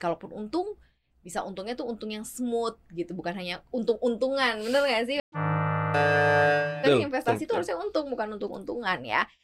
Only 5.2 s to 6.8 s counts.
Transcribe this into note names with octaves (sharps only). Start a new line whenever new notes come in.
G#2 D#3 D4
D3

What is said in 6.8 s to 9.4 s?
Betul, investasi betul, itu harusnya untung bukan untung-untungan ya.